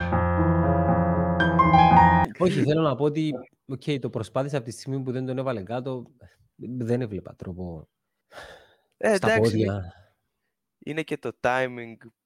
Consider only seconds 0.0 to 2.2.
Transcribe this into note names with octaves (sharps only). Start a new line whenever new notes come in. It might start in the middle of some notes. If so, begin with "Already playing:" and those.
Already playing: F2 G6
F2
E3
C#3
F2
C#3
E3 G6
C6
E3
G5
G#5
F2
A#5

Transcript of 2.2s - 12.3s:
Όχι, θέλω να πω ότι okay, το προσπάθησα από τη στιγμή που δεν τον έβαλε κάτω. Δεν έβλεπα τρόπο ε, στα εντάξει, πόδια. Είναι και το timing.